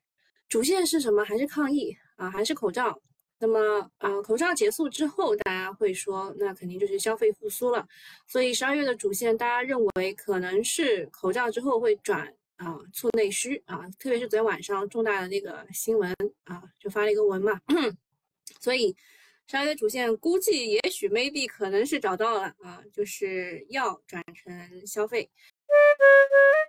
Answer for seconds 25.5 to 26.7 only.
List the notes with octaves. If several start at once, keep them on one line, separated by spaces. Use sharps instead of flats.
D5
C#5
C#5
D#5